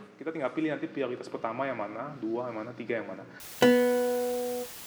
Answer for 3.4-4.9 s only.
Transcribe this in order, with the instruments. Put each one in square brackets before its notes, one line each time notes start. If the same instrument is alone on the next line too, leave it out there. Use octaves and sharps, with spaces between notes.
[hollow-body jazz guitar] B3